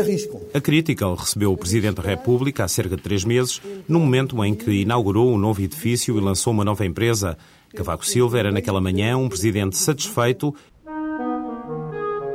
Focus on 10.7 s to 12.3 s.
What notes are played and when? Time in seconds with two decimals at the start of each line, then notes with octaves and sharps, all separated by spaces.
10.86 D#4
11.18 B3
11.46 A#3
11.66 D#3
11.91 G#4
12.19 C#3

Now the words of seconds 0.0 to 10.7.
arriscam. A Critical recebeu o Presidente da República há cerca de três meses, no momento em que inaugurou um novo edifício e lançou uma nova empresa. Cavaco Silva era, naquela manhã, um presidente satisfeito